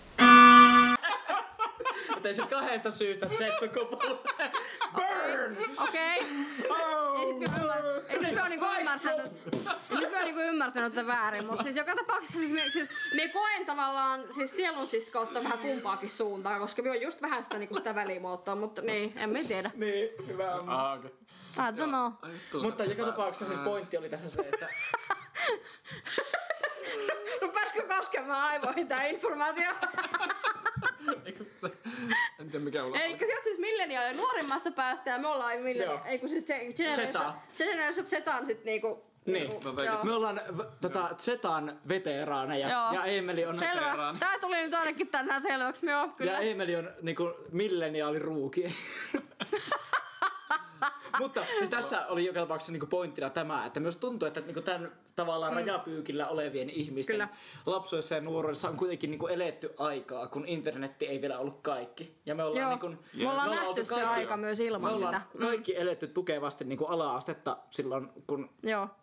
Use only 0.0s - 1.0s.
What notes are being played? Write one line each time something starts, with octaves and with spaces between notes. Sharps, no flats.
B3 D6